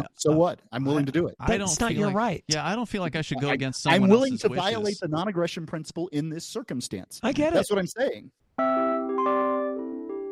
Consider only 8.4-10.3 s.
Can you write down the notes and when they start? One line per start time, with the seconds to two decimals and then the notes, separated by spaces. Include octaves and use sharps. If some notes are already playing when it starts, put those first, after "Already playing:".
8.58 C4 E5 E6
8.76 E4 G4
8.92 C4
9.09 G4
9.18 C6
9.26 C4 D5 D6
9.42 G4
9.60 C4
9.76 E4 A4
9.92 D4
10.09 G4